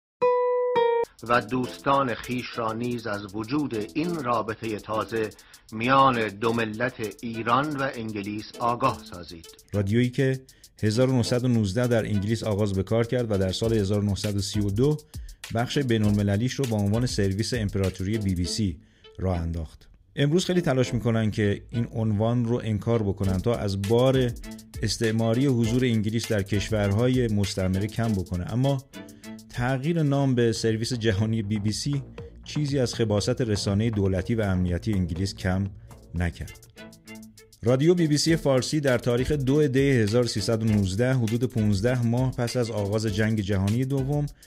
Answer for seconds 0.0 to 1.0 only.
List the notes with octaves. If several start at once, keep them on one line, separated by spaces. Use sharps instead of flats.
B4
A#4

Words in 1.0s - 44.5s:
و دوستان خیش را نیز از وجود این رابطه تازه میان دو ملت ایران و انگلیس آگاه سازید رادیویی که 1919 در انگلیس آغاز به کار کرد و در سال 1932 بخش بین‌المللیش رو با عنوان سرویس امپراتوری بی بی سی راه انداخت. امروز خیلی تلاش می‌کنن که این عنوان رو انکار بکنن تا از بار استعماری حضور انگلیس در کشورهای مستعمره کم بکنه اما تغییر نام به سرویس جهانی بی بی سی چیزی از خباست رسانه دولتی و امنیتی انگلیس کم نکرد. رادیو بی بی سی فارسی در تاریخ 2 دی 1319 حدود 15 ماه پس از آغاز جنگ جهانی دوم